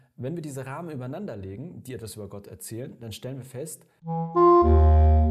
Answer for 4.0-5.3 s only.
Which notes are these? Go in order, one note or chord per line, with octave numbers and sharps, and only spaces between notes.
E3
F4
D#2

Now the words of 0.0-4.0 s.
wenn wir diese Rahmen übereinander legen, die etwas über Gott erzählen, dann stellen wir fest,